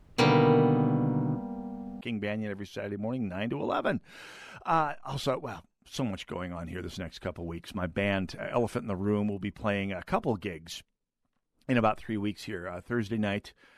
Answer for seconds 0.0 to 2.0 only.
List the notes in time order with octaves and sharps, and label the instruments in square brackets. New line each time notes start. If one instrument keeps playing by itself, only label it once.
[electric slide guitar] B2 D3 D#3 [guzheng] G3 A#3 B3